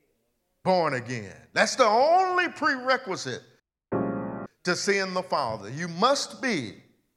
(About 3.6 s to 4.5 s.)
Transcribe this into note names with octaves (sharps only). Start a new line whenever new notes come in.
C2 A#2 F3 G#3 C#4